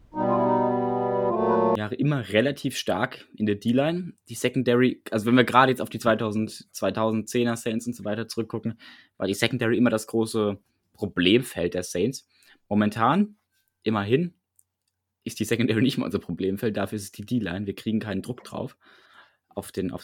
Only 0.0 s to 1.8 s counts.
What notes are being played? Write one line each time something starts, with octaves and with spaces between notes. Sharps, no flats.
B2 G3 B3 D#4
F4
E4
D#4
A#2 F#3 A3 F4
B4